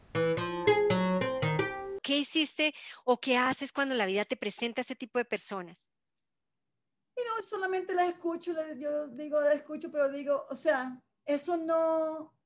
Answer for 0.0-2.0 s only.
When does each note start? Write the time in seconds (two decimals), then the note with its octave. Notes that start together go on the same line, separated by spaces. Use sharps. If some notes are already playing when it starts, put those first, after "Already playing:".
0.15 E3
0.37 F3
0.67 G#4
0.90 F#3
1.21 C4
1.42 D#3
1.59 G4